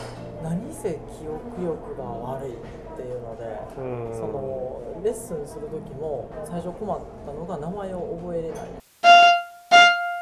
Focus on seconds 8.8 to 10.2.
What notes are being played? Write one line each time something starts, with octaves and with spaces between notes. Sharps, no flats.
F5
F5